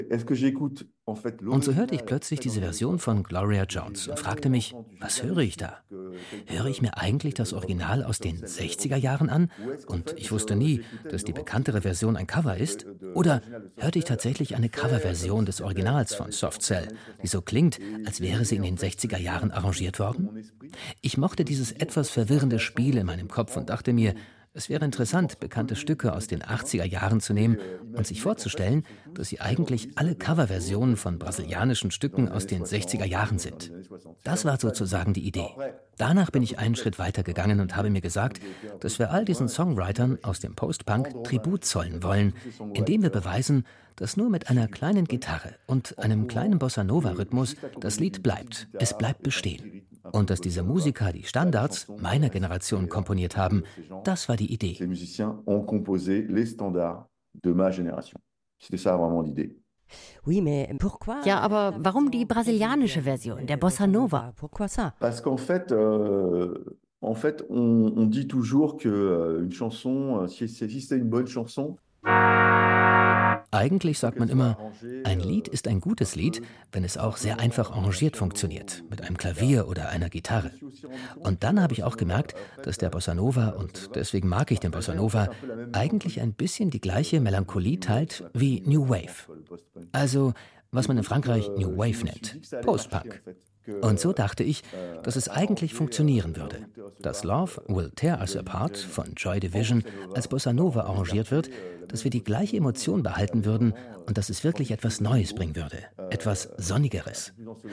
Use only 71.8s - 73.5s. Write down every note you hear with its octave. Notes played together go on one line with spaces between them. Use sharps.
G#2 F#3 A#3 F#4 A#4